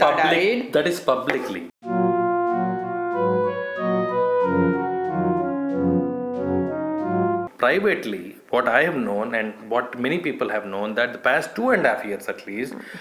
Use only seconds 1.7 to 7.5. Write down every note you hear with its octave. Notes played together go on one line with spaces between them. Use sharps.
A#2 F#3 F4
A#2 F#3 F#4
F4
G#2 F#3 B4
C#5
A#2 F#3 D#5
B4
F#2 C#3 F3 A#4
F#4
F2 D#3 F#3 F4
C#4
F#2 C#3 F3 B3
F#2 C#3 F#3 C#4
D#4
G#2 F#3 F4